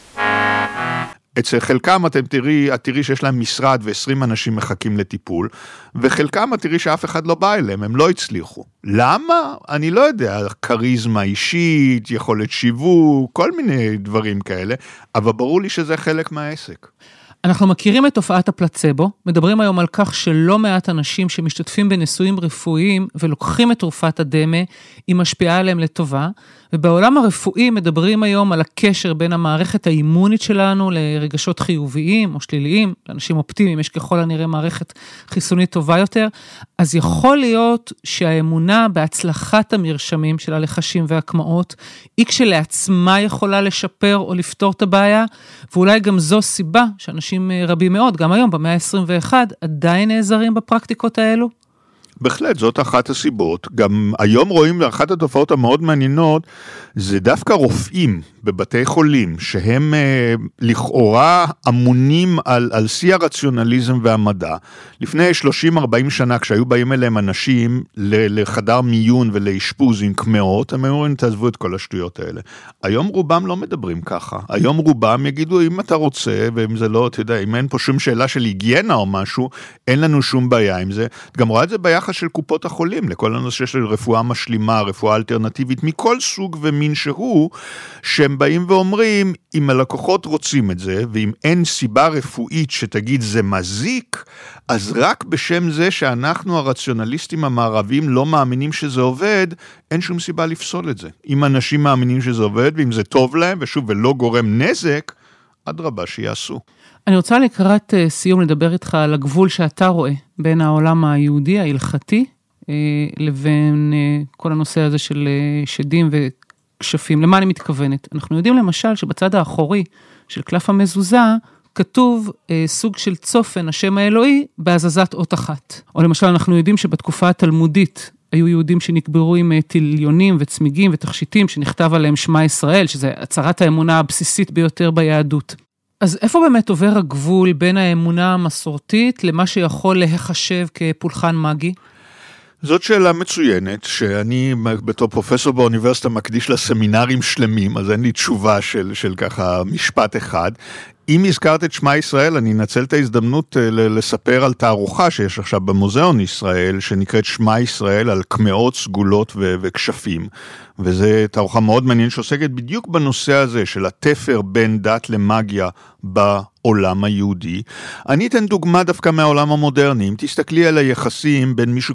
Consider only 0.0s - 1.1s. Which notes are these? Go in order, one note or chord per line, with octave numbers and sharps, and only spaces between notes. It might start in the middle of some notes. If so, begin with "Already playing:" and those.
G#2 G#3 A#3 C#4
B2 E3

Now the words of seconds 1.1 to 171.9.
אצל חלקם אתם תראי, את תראי שיש להם משרד ו-20 אנשים מחכים לטיפול, וחלקם את תראי שאף אחד לא בא אליהם, הם לא הצליחו. למה? אני לא יודע, כריזמה אישית, יכולת שיווק, כל מיני דברים כאלה, אבל ברור לי שזה חלק מהעסק. אנחנו מכירים את תופעת הפלצבו, מדברים היום על כך שלא מעט אנשים שמשתתפים בניסויים רפואיים ולוקחים את תרופת הדמה, היא משפיעה עליהם לטובה, ובעולם הרפואי מדברים היום על הקשר בין המערכת האימונית שלנו לרגשות חיוביים או שליליים, לאנשים אופטימיים יש ככל הנראה מערכת חיסונית טובה יותר, אז יכול להיות שהאמונה בהצלחת המרשמים של הלחשים והקמעות, היא כשלעצמה יכולה לשפר או לפתור את הבעיה, ואולי גם זו סיבה שאנשים רבים מאוד, גם היום במאה ה-21, עדיין נעזרים בפרקטיקות האלו. בהחלט, זאת אחת הסיבות. גם היום רואים, אחת התופעות המאוד מעניינות, זה דווקא רופאים בבתי חולים, שהם אה, לכאורה אמונים על, על שיא הרציונליזם והמדע. לפני 30-40 שנה, כשהיו באים אליהם אנשים לחדר מיון ולאשפוז עם קמעות, הם אומרים, תעזבו את כל השטויות האלה. היום רובם לא מדברים ככה. היום רובם יגידו, אם אתה רוצה, ואם זה לא, אתה יודע, אם אין פה שום שאלה של היגיינה או משהו, אין לנו שום בעיה עם זה. גם רואה את זה ביחס של קופות החולים, לכל הנושא של רפואה משלימה, רפואה אלטרנטיבית, מכל סוג ומין שהוא, שהם באים ואומרים, אם הלקוחות רוצים את זה, ואם אין סיבה רפואית שתגיד זה מזיק, אז רק בשם זה שאנחנו הרציונליסטים המערבים לא מאמינים שזה עובד, אין שום סיבה לפסול את זה. אם אנשים מאמינים שזה עובד, ואם זה טוב להם, ושוב, ולא גורם נזק, אדרבה שיעשו. אני רוצה לקראת אה, סיום לדבר איתך על הגבול שאתה רואה בין העולם היהודי ההלכתי אה, לבין אה, כל הנושא הזה של שדים וכשפים. למה אני מתכוונת? אנחנו יודעים למשל שבצד האחורי של קלף המזוזה כתוב סוג של צופן, השם האלוהי, בהזזת אות אחת. או למשל, אנחנו יודעים שבתקופה התלמודית היו יהודים שנקברו עם טיליונים וצמיגים ותכשיטים שנכתב עליהם שמע ישראל, שזה הצהרת האמונה הבסיסית ביותר ביהדות. אז איפה באמת עובר הגבול בין האמונה המסורתית למה שיכול להיחשב כפולחן מגי? זאת שאלה מצוינת, שאני בתור פרופסור באוניברסיטה מקדיש לה סמינרים שלמים, אז אין לי תשובה של, של ככה משפט אחד. אם הזכרת את שמע ישראל, אני אנצל את ההזדמנות אה, לספר על תערוכה שיש עכשיו במוזיאון ישראל, שנקראת שמע ישראל על קמעות, סגולות וכשפים. וזו תערוכה מאוד מעניינת שעוסקת בדיוק בנושא הזה של התפר בין דת למאגיה בעולם היהודי. אני אתן דוגמה דווקא מהעולם המודרני. אם תסתכלי על היחסים בין מישהו